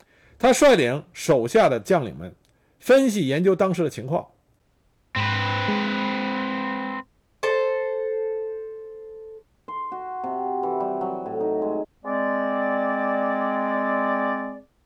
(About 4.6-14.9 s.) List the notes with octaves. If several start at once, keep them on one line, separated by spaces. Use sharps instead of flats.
G#2 C4 B4
G#3
A4 C5
C6
F#4
C3
E3
G3
F#3
A2
D#4
G#3
G#3 C4 D5